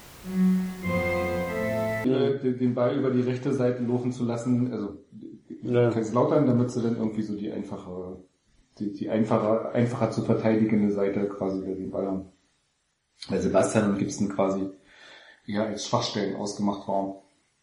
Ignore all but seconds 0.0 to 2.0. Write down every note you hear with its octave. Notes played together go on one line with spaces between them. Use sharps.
F#3
F2 B3 C5
A2 A4 E5